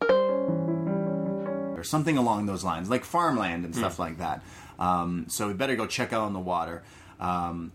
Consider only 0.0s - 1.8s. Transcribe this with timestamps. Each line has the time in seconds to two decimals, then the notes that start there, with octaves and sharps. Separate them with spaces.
0.01 A#4
0.09 G3 C5
0.29 C#4
0.48 E3
0.68 E4
0.87 G3
1.07 C#4
1.26 G3
1.46 C#4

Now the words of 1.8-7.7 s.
or something along those lines, like farmland and stuff like that. Um, so we better go check out on the water. Um,